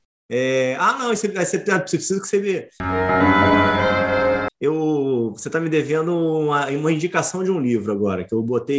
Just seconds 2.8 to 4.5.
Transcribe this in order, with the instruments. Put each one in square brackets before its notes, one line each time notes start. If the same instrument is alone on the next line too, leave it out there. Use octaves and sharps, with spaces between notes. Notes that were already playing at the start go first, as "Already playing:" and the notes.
Already playing: [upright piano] F#2
[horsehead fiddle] A#4
[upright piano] F#2
[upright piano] G2 [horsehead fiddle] B4
[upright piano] G#2
G2
[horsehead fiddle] C5
C5